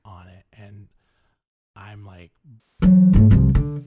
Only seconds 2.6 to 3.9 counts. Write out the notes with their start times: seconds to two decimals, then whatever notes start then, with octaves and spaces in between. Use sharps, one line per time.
2.82 E3 F#3
3.13 G#2 A3
3.31 C2 F3
3.55 D3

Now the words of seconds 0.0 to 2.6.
on it, and I'm like